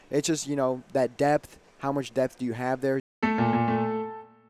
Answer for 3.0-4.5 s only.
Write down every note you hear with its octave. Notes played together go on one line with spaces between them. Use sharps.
A3 A4
A#2
A#2
A3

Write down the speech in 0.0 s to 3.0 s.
It's just you know that depth. How much depth do you have there?